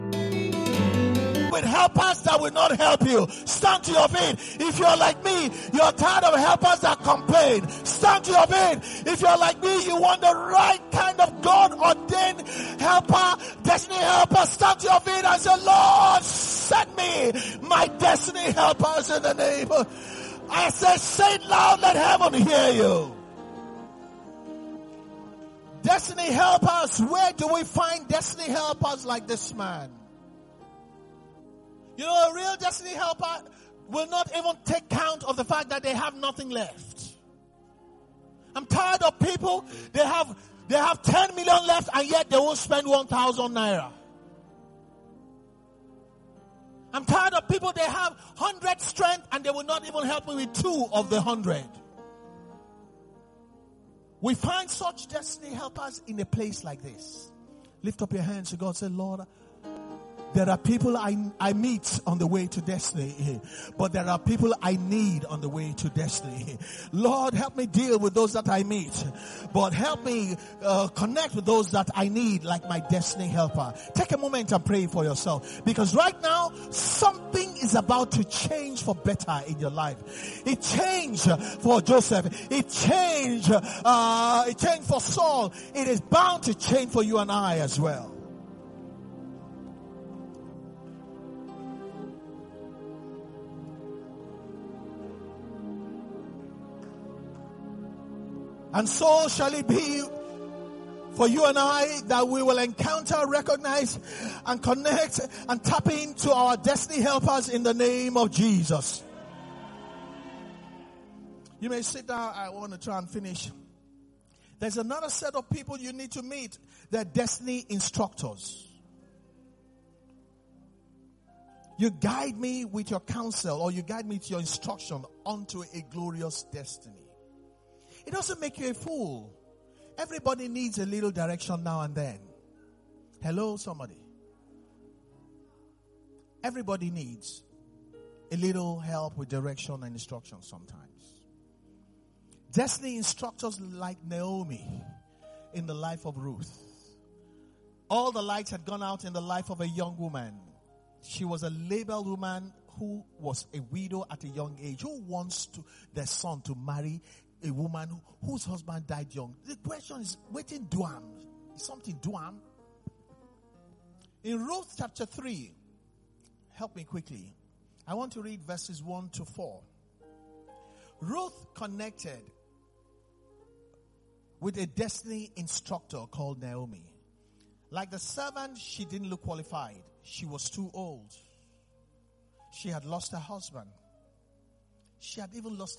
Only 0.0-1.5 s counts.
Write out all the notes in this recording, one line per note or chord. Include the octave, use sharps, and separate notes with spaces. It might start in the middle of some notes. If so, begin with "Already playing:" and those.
Already playing: A2 E3 G3
E4
F#4
E4
B3
G2 F#3 A3 C4
B3
C4
D4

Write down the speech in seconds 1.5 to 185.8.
with helpers that will not help you. Stand to your feet. If you are like me, you are tired of helpers that complain. Stand to your feet. If you are like me, you want the right kind of God ordained helper Destiny helper, stand to your feet and say, Lord, send me my destiny helpers in the name of, I say, say it loud, let heaven hear you. Destiny helpers, where do we find destiny helpers like this man? You know, a real destiny helper will not even take count of the fact that they have nothing left. I'm tired of people, they have they have 10 million left and yet they won't spend 1,000 naira. I'm tired of people, they have 100 strength and they will not even help me with two of the 100. We find such destiny helpers in a place like this. Lift up your hands to God. Say, Lord, there are people I, I meet on the way to destiny, but there are people I need on the way to destiny. Lord, help me deal with those that I meet, but help me uh, connect with those that I need like my destiny helper. Take a moment and pray for yourself because right now something is about to change for better in your life. It changed for Joseph. It changed, uh, it changed for Saul. It is bound to change for you and I as well. And so shall it be for you and I that we will encounter, recognize, and connect and tap into our destiny helpers in the name of Jesus. You may sit down. I want to try and finish. There's another set of people you need to meet. They're destiny instructors. You guide me with your counsel or you guide me to your instruction onto a glorious destiny. It doesn't make you a fool. Everybody needs a little direction now and then. Hello, somebody. Everybody needs. a little help with direction and instruction sometimes. Destiny instructors like Naomi in the life of Ruth. All the lights had gone out in the life of a young woman. She was a labeled woman who was a widow at a young age. Who wants to, their son to marry a woman whose husband died young? The question is, waiting duam. Is something duam? In Ruth chapter 3, help me quickly. I want to read verses 1 to 4. Ruth connected with a destiny instructor called Naomi. Like the servant, she didn't look qualified. She was too old. She had lost her husband. She had even lost